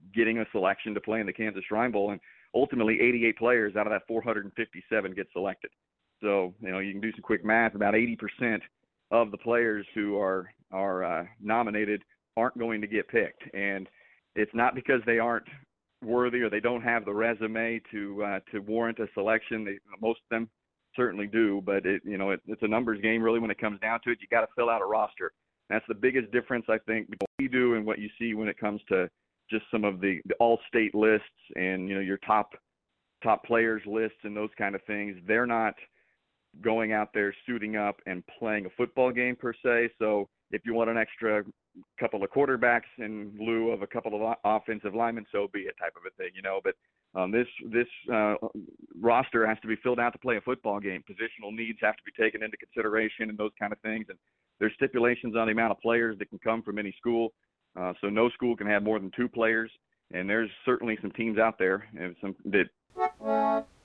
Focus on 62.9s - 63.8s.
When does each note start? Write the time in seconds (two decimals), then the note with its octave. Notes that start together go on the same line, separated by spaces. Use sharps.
62.98 F#4 A4
63.22 A3 C#4